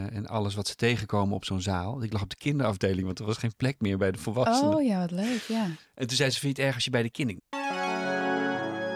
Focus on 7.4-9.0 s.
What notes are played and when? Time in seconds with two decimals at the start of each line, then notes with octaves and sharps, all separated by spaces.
7.53 C#4 A5
7.63 G#5
7.70 F#3 F#5
7.83 A3 G#5
8.04 C#3
8.21 C#4
8.38 F#3
8.54 A2
8.71 F#3